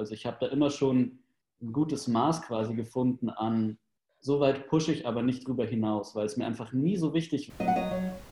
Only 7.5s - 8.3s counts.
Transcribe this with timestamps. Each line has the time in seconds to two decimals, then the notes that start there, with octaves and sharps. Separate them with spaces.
7.60 F#3 D#5
7.68 F#5
7.76 F#3 D#5
7.91 F#3